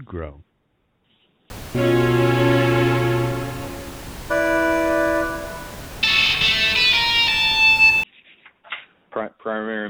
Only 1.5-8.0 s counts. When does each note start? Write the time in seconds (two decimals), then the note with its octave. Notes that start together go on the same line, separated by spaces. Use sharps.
1.75 B2 C#4 F4 A4
4.30 E4 B4 D5
6.04 F#4 A4
6.42 A3
6.76 B4
6.94 A#4
7.28 A5